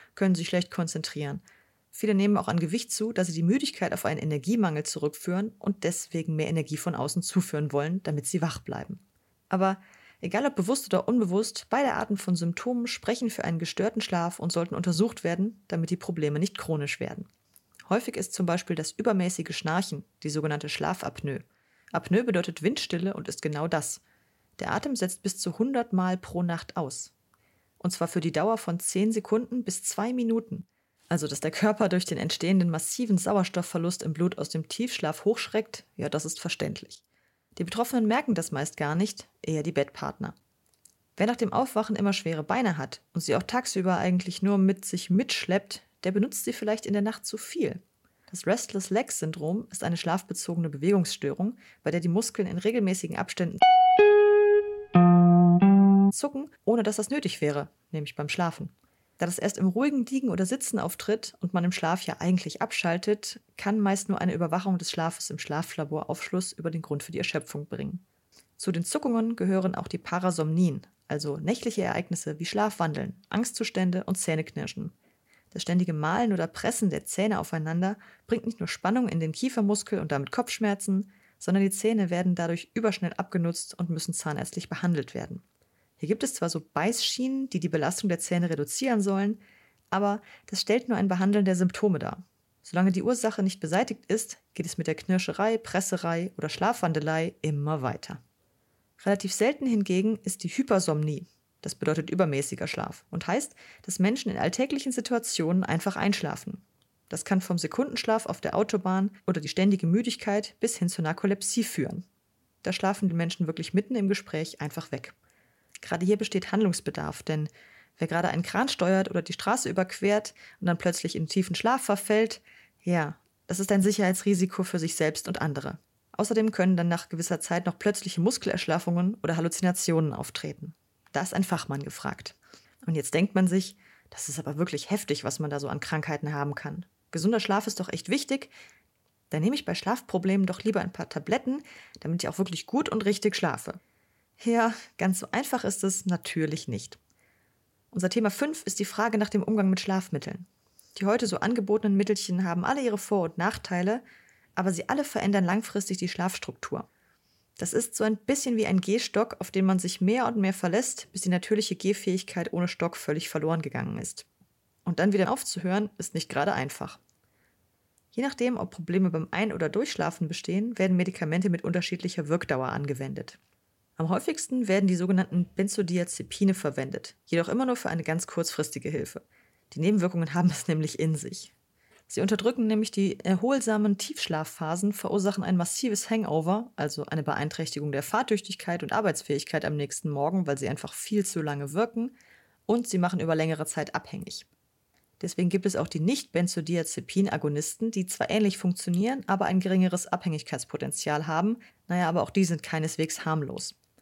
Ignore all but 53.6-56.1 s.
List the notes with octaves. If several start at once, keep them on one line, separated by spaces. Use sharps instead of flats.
F#5
G#4
F3
G3